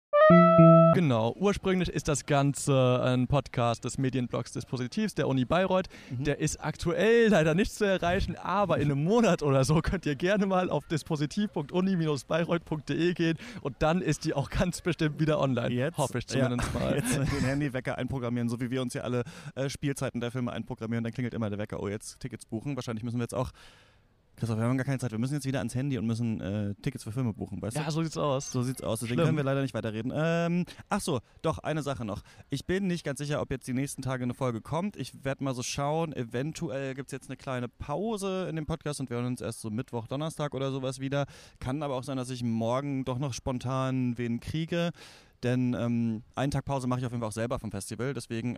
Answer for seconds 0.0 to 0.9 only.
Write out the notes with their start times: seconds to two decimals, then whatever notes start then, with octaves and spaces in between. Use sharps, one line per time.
0.13 D5
0.21 D#5
0.30 F3 E5
0.58 E3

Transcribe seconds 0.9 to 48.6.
Genau. Ursprünglich ist das Ganze ein Podcast des Medienblogs Dispositivs der Uni Bayreuth. Mhm. Der ist aktuell leider nicht zu erreichen, aber in einem Monat oder so könnt ihr gerne mal auf dispositiv.uni-bayreuth.de gehen und dann ist die auch ganz bestimmt wieder online. Jetzt, hoffe ich zumindest ja, mal. Jetzt den Handywecker einprogrammieren, so wie wir uns ja alle äh, Spielzeiten der Filme einprogrammieren mir und dann klingelt immer der Wecker, oh, jetzt Tickets buchen. Wahrscheinlich müssen wir jetzt auch Christoph, wir haben gar keine Zeit. Wir müssen jetzt wieder ans Handy und müssen äh, Tickets für Filme buchen, weißt ja, du? Ja, so sieht's aus. So sieht's aus. Deswegen Schlimm. können wir leider nicht weiterreden. Ähm, ach so, doch, eine Sache noch. Ich bin nicht ganz sicher, ob jetzt die nächsten Tage eine Folge kommt. Ich werde mal so schauen. Eventuell gibt's jetzt eine kleine Pause in dem Podcast und wir hören uns erst so Mittwoch, Donnerstag oder sowas wieder. Kann aber auch sein, dass ich morgen doch noch spontan wen kriege. Denn ähm, einen Tag Pause mache ich auf jeden Fall auch selber vom Festival, deswegen